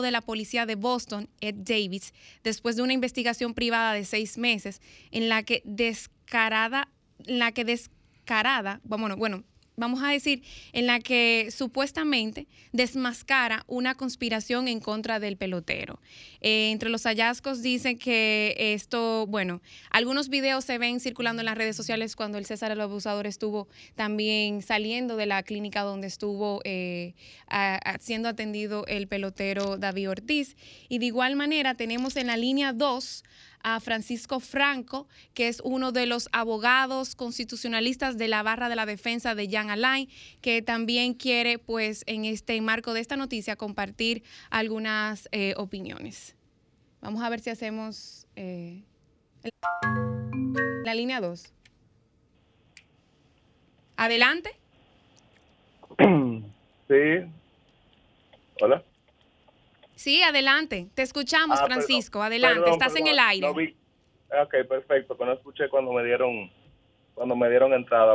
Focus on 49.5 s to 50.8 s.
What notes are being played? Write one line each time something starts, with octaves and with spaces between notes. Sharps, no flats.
F5 A5 C6 D6 E6 F6
G2 B2 A3 C#6 G#6
B4
C4
A#4 C#5 C#6 G6 G#6 A#6